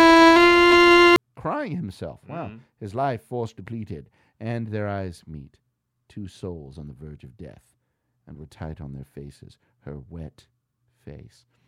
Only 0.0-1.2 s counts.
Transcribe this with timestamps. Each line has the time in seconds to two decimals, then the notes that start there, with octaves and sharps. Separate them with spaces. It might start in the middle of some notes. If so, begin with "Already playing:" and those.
Already playing: E4
0.36 F4